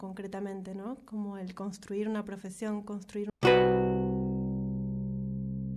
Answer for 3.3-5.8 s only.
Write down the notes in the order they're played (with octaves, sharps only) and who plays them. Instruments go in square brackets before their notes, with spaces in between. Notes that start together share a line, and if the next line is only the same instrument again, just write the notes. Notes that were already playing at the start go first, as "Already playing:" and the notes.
[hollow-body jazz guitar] C2 F#4 B4